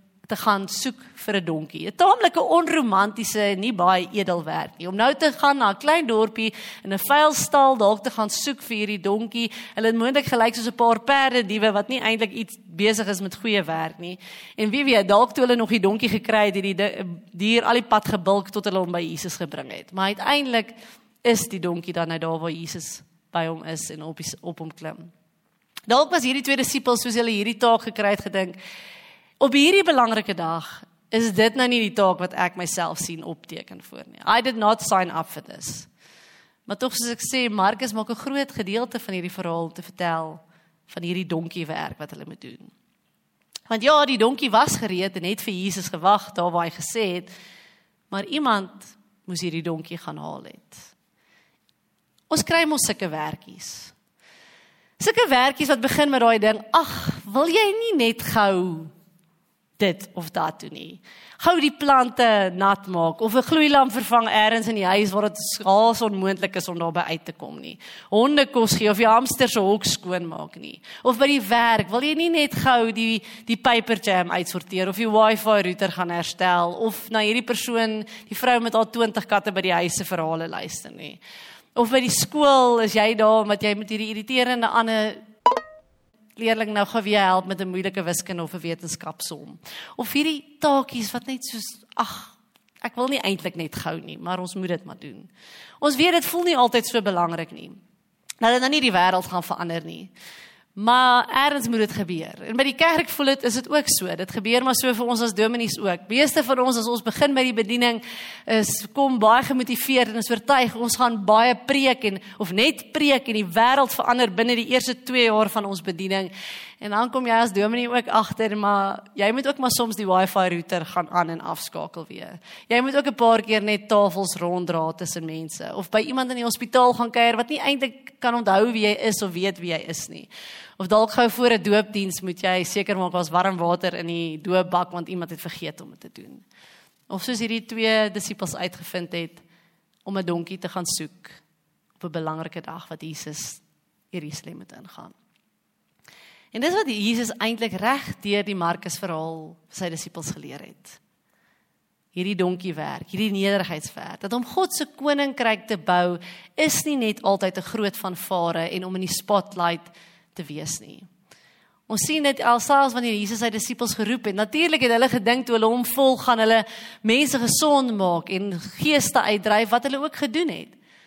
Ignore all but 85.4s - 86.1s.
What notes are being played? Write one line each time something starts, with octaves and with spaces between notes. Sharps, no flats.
B5
C5
D#5